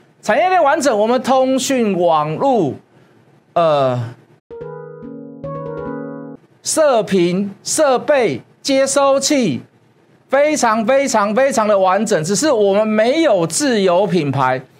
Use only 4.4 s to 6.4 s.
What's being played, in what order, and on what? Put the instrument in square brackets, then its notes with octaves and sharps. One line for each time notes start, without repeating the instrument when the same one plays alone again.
[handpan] A#4
D#3 G#4 B4
A#3 C#4
D#3 C#5
B4
A#4
G#4 B4
A#3 C#4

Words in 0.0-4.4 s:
产业链完整，我们通讯网络、呃，